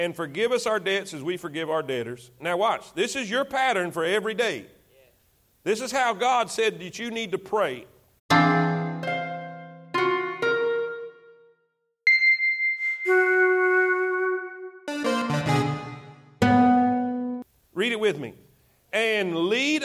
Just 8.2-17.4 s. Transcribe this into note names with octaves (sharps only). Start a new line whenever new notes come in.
E3 C4 D4 G#4 F5
C5 F5
F4 F#4
A#4
C7
F#4
D4
A#3 C5
D3 D4
B2 D3 G#4
B3